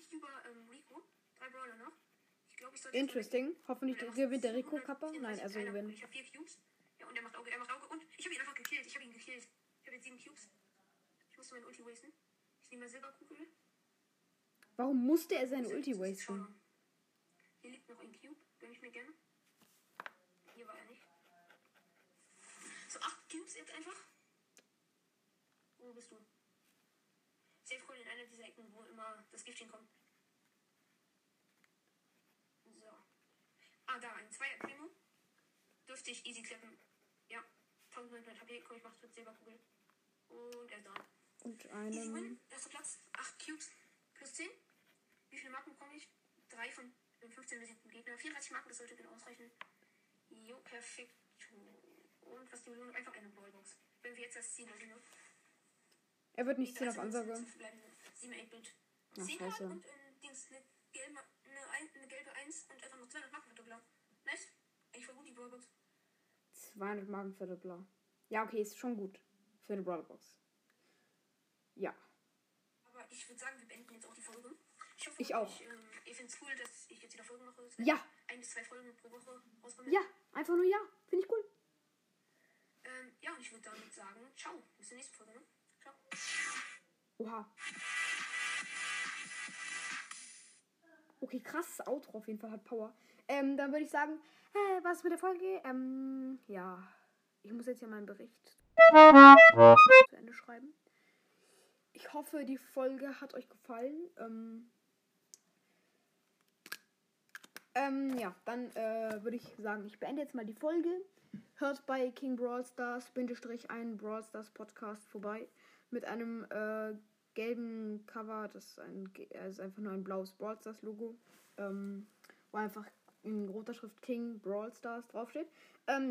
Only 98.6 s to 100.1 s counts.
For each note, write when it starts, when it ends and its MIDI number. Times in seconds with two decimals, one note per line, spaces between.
98.79 98.89 76
98.93 99.10 63
99.13 99.33 61
99.36 99.49 76
99.54 99.73 46
99.76 99.86 87
99.90 100.00 72